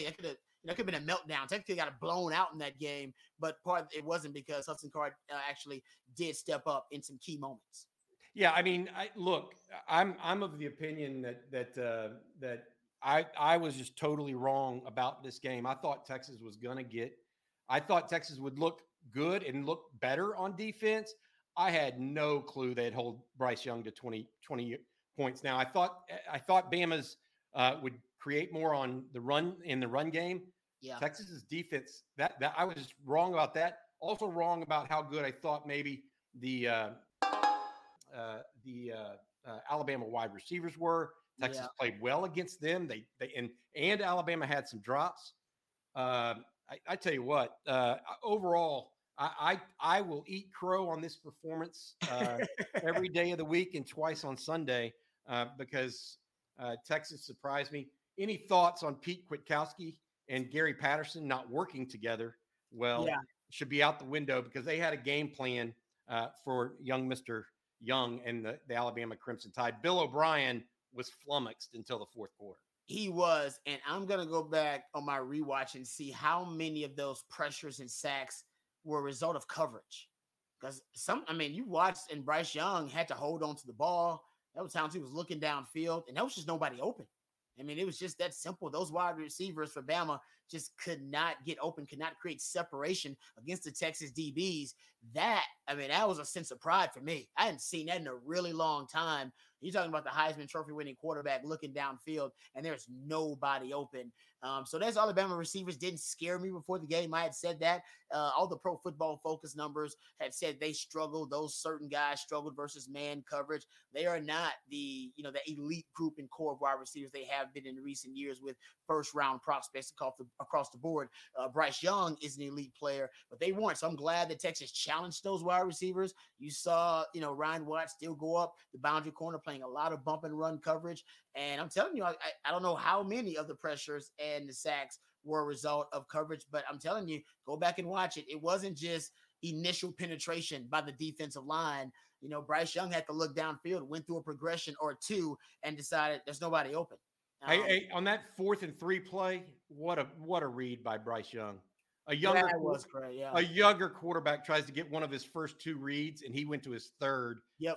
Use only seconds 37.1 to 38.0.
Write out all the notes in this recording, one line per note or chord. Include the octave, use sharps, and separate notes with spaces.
G4
G#3
G#4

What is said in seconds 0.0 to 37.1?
That could have that could have been a meltdown. Technically, got blown out in that game, but part it wasn't because Hudson Card uh, actually did step up in some key moments. Yeah, I mean, I look, I'm I'm of the opinion that that uh, that I I was just totally wrong about this game. I thought Texas was to get. I thought Texas would look good and look better on defense. I had no clue they'd hold Bryce Young to 20, 20 points. Now I thought I thought Bama's uh, would create more on the run in the run game. Yeah. Texas's defense that that I was wrong about that. Also wrong about how good I thought maybe the uh,